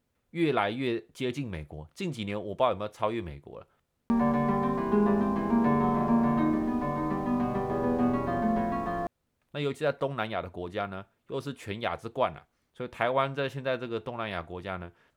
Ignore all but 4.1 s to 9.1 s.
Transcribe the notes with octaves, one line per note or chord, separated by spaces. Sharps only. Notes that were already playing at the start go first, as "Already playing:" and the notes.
Already playing: G3 A#3
D3
D3
G3
C4
E3
G#3
G2
C4
E3
A#3
D3
F#3
F2
A#3
D3
D#4
G3
B3
D3
D#4
G3
B3
B2
G3
E2
B3
B2
C#4
F3
A3
A2
C#4
F3